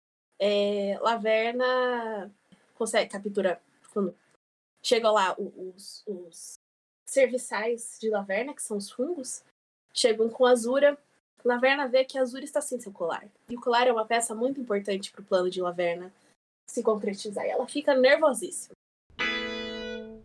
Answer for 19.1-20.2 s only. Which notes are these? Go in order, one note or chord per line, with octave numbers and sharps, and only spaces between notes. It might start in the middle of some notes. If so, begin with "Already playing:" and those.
A3 B3 E4 G#4 B4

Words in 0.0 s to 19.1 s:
é, Laverna consegue capturar quando chegam lá os, os serviçais de Laverna, que são os fungos, chegam com Azura. Laverna vê que Azura está sem seu colar. E o colar é uma peça muito importante para o plano de Laverna se concretizar. E ela fica nervosíssima.